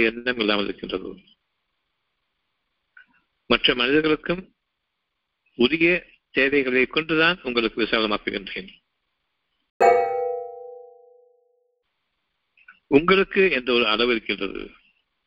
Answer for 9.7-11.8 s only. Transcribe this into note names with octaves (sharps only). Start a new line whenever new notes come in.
A#4 B4 F5 G5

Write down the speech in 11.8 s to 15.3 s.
உங்களுக்கு என்ற ஒரு அளவு இருக்கின்றது?